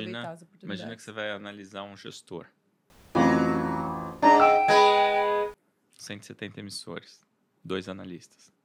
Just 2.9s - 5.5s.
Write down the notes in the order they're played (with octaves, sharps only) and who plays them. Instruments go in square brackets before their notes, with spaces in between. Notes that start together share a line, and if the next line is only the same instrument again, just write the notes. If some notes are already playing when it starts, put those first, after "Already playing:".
[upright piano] A1 F2 [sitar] F#3
[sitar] G#2 [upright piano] D4 [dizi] A#5
[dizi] G5 [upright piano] E6
[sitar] G#3 B3 B4 [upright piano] G#6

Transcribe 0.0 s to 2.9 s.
aproveitar as oportunidades. Imagina que você vai analisar um gestor.